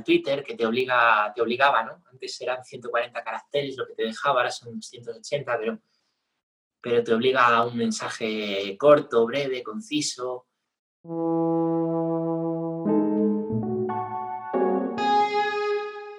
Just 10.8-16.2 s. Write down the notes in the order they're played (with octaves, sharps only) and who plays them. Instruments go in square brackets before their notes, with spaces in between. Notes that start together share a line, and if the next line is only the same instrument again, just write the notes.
[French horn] E3
[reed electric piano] G#3 D#4 A4
[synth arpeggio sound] A#2 A3
F#4
F#5 A5 C#6
G3 A#3 C4 F#4 G#4 C#5
[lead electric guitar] G#4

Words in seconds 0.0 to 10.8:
Twitter, que te, obliga, te obligaba, ¿no? Antes eran 140 caracteres lo que te dejaba, ahora son 180, pero, pero te obliga a un mensaje corto, breve, conciso,